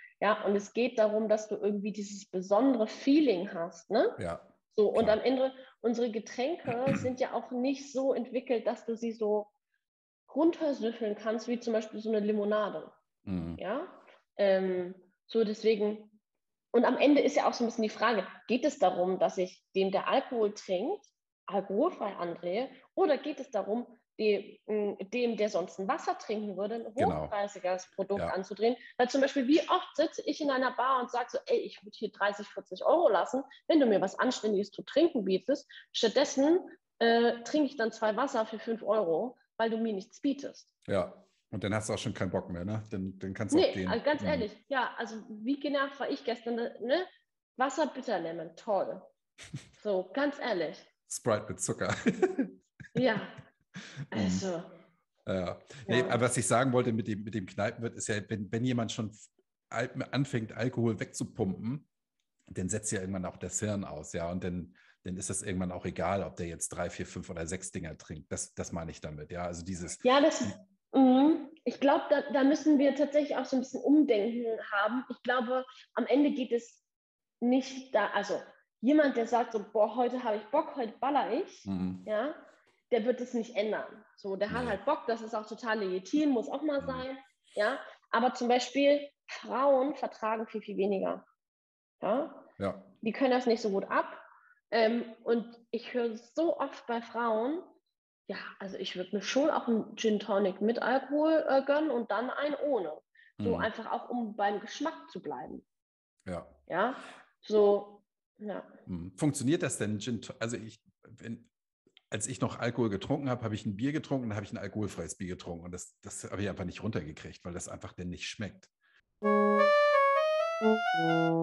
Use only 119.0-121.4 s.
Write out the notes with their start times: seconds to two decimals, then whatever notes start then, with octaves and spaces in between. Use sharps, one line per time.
119.24 G#3 C#5
119.58 D5
119.93 C#5
120.16 D#5
120.39 E5
120.62 A3 F5
120.86 F#5
120.97 E3
121.08 F5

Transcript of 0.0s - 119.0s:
Ja, und es geht darum, dass du irgendwie dieses besondere Feeling hast, ne? Ja. So, und am Ende, unsere Getränke sind ja auch nicht so entwickelt, dass du sie so runtersüffeln kannst, wie zum Beispiel so eine Limonade. Mhm. Ja. Ähm, so deswegen, und am Ende ist ja auch so ein bisschen die Frage, geht es darum, dass ich dem, der Alkohol trinkt, alkoholfrei andrehe, oder geht es darum, die, dem, der sonst ein Wasser trinken würde, ein hochpreisiges genau. Produkt ja. anzudrehen. Weil zum Beispiel, wie oft sitze ich in einer Bar und sage so, ey, ich würde hier 30, 40 Euro lassen, wenn du mir was Anständiges zu trinken bietest. Stattdessen äh, trinke ich dann zwei Wasser für 5 Euro, weil du mir nichts bietest. Ja, und dann hast du auch schon keinen Bock mehr, ne? Dann, dann kannst du nee, auch gehen. Also ganz mhm. ehrlich, ja, also wie genervt war ich gestern, ne? Wasser Bitterlemon, toll. So, ganz ehrlich. Sprite mit Zucker. ja, also. Ja. Nee, aber was ich sagen wollte mit dem, mit dem Kneipenwirt ist ja, wenn, wenn jemand schon anfängt, Alkohol wegzupumpen, dann setzt ja irgendwann auch das Hirn aus, ja. Und dann, dann ist das irgendwann auch egal, ob der jetzt drei, vier, fünf oder sechs Dinger trinkt. Das, das meine ich damit, ja. Also dieses. Ja, das. Mh, ich glaube, da, da müssen wir tatsächlich auch so ein bisschen Umdenken haben. Ich glaube, am Ende geht es nicht da, also jemand, der sagt so, boah, heute habe ich Bock, heute baller ich, mhm. ja, der wird es nicht ändern. So, der hat halt Bock, das ist auch total legitim, muss auch mal sein. Ja, aber zum Beispiel Frauen vertragen viel, viel weniger. Ja, ja. die können das nicht so gut ab. Ähm, und ich höre so oft bei Frauen, ja, also ich würde mir schon auch einen Gin Tonic mit Alkohol äh, gönnen und dann einen ohne. So mhm. einfach auch, um beim Geschmack zu bleiben. Ja. Ja, so, ja. Mhm. Funktioniert das denn, Gin Also ich, wenn, als ich noch Alkohol getrunken habe, habe ich ein Bier getrunken, dann habe ich ein alkoholfreies Bier getrunken. Und das, das habe ich einfach nicht runtergekriegt, weil das einfach denn nicht schmeckt.